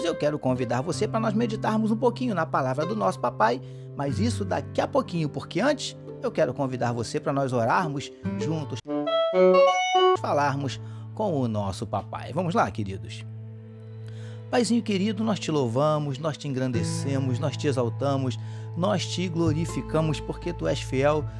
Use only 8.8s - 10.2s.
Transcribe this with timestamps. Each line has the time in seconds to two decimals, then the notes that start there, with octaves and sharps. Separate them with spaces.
8.88 D3
9.07 E5
9.33 F#3
9.54 C#5
9.67 F#5
9.95 F#4